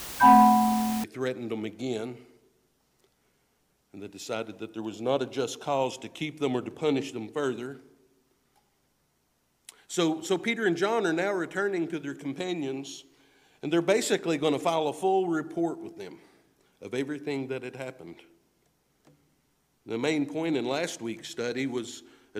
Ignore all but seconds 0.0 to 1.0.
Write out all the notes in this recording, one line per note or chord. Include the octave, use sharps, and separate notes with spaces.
A3 C4 F#5 G#5 B5 G6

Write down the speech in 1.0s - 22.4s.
threatened them again. And they decided that there was not a just cause to keep them or to punish them further. So, so Peter and John are now returning to their companions, and they're basically going to file a full report with them of everything that had happened. The main point in last week's study was a